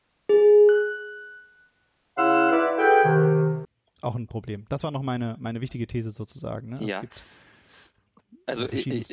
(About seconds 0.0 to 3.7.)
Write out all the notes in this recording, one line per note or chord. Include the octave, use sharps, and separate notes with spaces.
G#4
F#6
C#3 E4 F5 F#5 C6 E6
E4 B4 D5
F#4 G#4 A4 B4 G5
C3 D#3